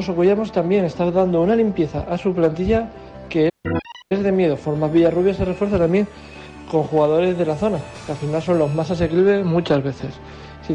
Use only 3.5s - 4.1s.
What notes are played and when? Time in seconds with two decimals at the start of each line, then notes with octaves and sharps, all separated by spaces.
3.65 F#2 E3 B3 E4 A#4
3.75 G#5
3.85 A#5
3.95 B5